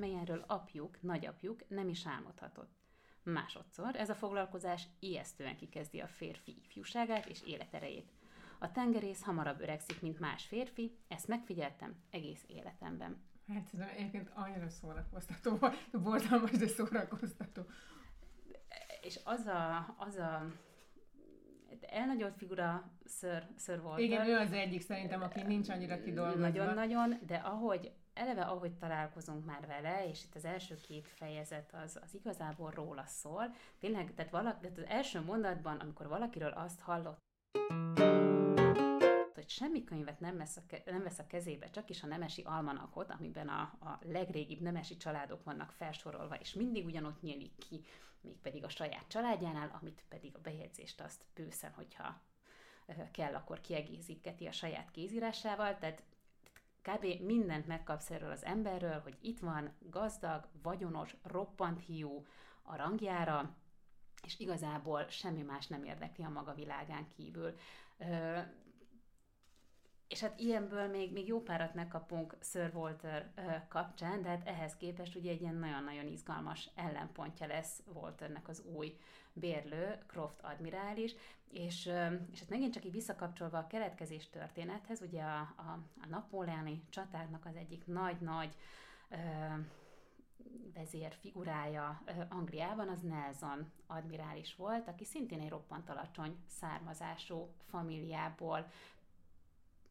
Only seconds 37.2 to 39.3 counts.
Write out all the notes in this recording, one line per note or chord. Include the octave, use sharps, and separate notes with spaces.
G#4
E3
D3 F#3 G3 D#5
F2 C3 A#3 G4 C#5
C#4 G#4
F4 A#4 C5 C#5 F5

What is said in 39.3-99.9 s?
hogy semmi könyvet nem vesz a, nem vesz a kezébe, csak is a nemesi almanakot, amiben a, a legrégibb nemesi családok vannak felsorolva, és mindig ugyanott nyílik ki, mégpedig a saját családjánál, amit pedig a bejegyzést azt bőszen, hogyha kell, akkor kiegészítketi a saját kézírásával, tehát kb. mindent megkapsz erről az emberről, hogy itt van gazdag, vagyonos, roppant hiú a rangjára, és igazából semmi más nem érdekli a maga világán kívül. És hát ilyenből még, még jó párat megkapunk Sir Walter ö, kapcsán, de hát ehhez képest ugye egy ilyen nagyon-nagyon izgalmas ellenpontja lesz Walternek az új bérlő, Croft admirális, és, ö, és hát megint csak így visszakapcsolva a keletkezés történethez, ugye a, a, a napóleoni csatáknak az egyik nagy-nagy vezér figurája Angliában az Nelson admirális volt, aki szintén egy roppant alacsony származású familiából